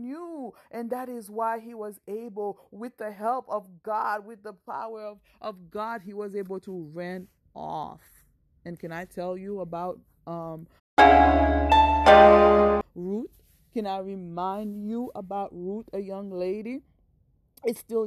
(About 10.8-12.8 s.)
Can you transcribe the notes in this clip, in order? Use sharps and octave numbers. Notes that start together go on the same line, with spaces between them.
D2 G#3 C#4 E4 G#4 F5
A5
G3 G#3 F4 D5 D#5 G5